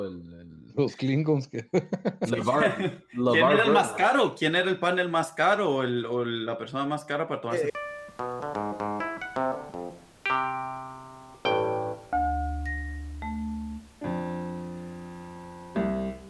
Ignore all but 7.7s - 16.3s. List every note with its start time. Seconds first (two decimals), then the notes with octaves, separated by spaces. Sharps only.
7.75 D5
8.19 B2
8.42 D3
8.55 G#2
8.80 G#2
9.00 E4
9.21 F#5
9.36 C3
9.52 D3
9.74 F2
10.26 C3 G4
11.45 A1 G2 G5
12.13 D2
12.66 A#6
13.22 A3
14.01 F2 D4
15.75 C2 G3